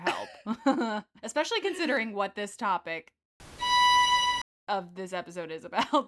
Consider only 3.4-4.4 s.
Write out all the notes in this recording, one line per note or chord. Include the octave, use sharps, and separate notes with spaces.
B5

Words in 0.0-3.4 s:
help. Especially considering what this topic